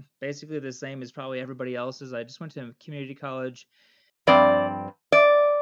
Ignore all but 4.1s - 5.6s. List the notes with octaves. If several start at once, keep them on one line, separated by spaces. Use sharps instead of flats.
G2 F3 C4 D5
D5